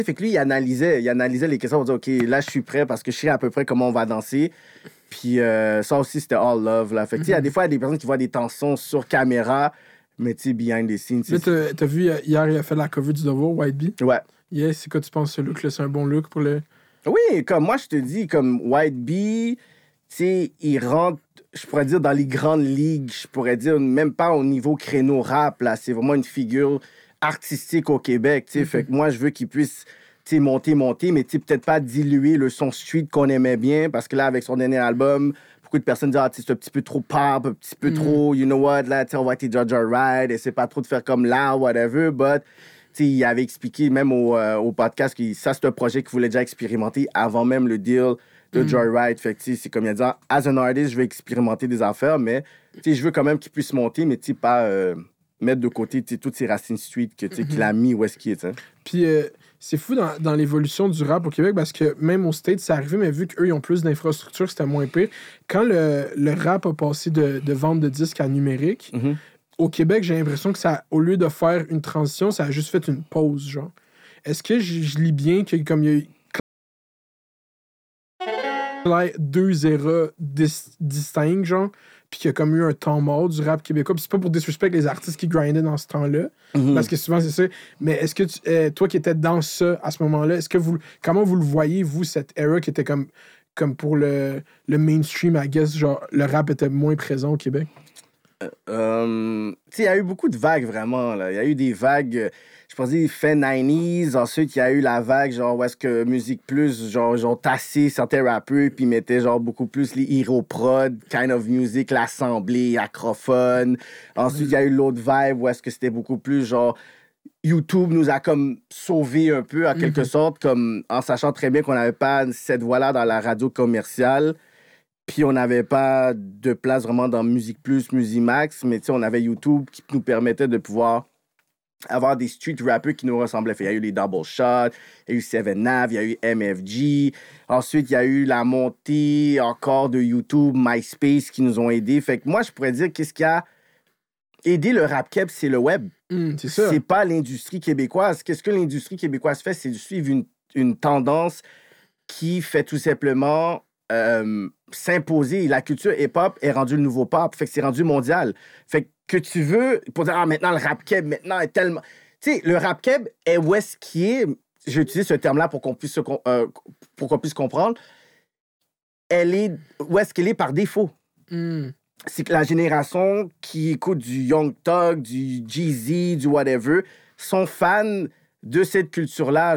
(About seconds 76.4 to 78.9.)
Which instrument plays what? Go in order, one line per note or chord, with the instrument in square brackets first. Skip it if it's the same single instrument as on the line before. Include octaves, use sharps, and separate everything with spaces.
[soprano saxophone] F#4
A3
A4
C5
C#4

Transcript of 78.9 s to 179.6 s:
deux éras dis- distinctes, genre, puis qu'il y a comme eu un temps mort du rap québécois. Puis c'est pas pour disrespect les artistes qui grindaient dans ce temps-là, Mhm. parce que souvent c'est ça. Mais est-ce que tu- euh, toi qui étais dans ça à ce moment-là, est-ce que vous, comment vous le voyez vous cette era qui était comme comme pour le, le mainstream, I guess, genre le rap était moins présent au Québec? Euh, il y a eu beaucoup de vagues, vraiment. Il y a eu des vagues, euh, je pense, fait 90s. Ensuite, il y a eu la vague, genre, où est-ce que Musique Plus, genre, ont tassé certains rappeurs, puis ils mettaient, genre, beaucoup plus les hero prod, kind of music, l'assemblée, acrophone. Ensuite, il y a eu l'autre vibe, où est-ce que c'était beaucoup plus, genre, YouTube nous a comme sauvé un peu, en quelque sorte, comme en sachant très bien qu'on n'avait pas cette voix-là dans la radio commerciale. Puis on n'avait pas de place vraiment dans Musique Plus, Musimax, mais tu sais, on avait YouTube qui nous permettait de pouvoir avoir des street rappers qui nous ressemblaient. Il y a eu les Double Shot, il y a eu Seven Nav, il y a eu MFG. Ensuite, il y a eu la montée encore de YouTube, MySpace qui nous ont aidés. Fait que moi, je pourrais dire qu'est-ce qui a aidé le rap keb, c'est le web. Hum, c'est ça. C'est pas l'industrie québécoise. Qu'est-ce que l'industrie québécoise fait? C'est de suivre une, une tendance qui fait tout simplement euh, s'imposer. La culture hip-hop est rendue le nouveau pop. Fait que c'est rendu mondial. Fait que, tu veux, pour dire, ah, maintenant le rap keb, maintenant est tellement. Tu sais, le rap keb est où est-ce qui est? J'ai utilisé ce terme-là pour qu'on puisse, euh, pour qu'on puisse comprendre. Elle est où est-ce qu'elle est par défaut? Hum. c'est que la génération qui écoute du Young Thug, du Jeezy, du whatever, sont fans de cette culture-là.